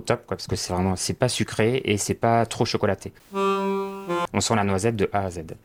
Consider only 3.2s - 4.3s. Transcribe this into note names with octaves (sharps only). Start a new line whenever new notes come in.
G3
F3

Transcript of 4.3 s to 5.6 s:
On sent la noisette de A à Z.